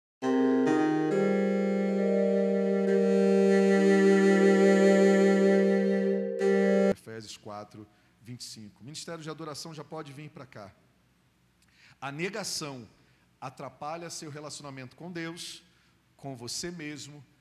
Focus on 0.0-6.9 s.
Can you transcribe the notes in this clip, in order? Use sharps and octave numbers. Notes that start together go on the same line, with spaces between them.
C3 A#4
G#4
G4
F4 G#4
D#3
G3 G#4 C5
D#5
A#4 D5
G3 G4 A#4
D#4 G4
F4
C5
A#4 D5
C5
D5
G#4 C5
C5
G4 A#4
G3 G4 A#4
D5
G#4 C5